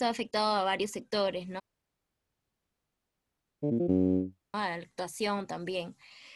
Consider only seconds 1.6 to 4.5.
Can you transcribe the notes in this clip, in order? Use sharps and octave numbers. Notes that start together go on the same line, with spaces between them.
D3
A#2
F3
F#2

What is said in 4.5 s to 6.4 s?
A la actuación también.